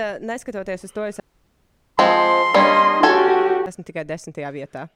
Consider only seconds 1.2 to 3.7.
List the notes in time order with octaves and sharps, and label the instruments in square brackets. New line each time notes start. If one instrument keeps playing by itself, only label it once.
[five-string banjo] F3 G#3 C4 [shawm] C6
[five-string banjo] G3 A#3 C#4 [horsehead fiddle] D4 D#5
[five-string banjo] C#4 A4 G#5 [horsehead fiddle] F#4 G4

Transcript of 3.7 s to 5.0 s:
esmu tikai desmitajā vietā.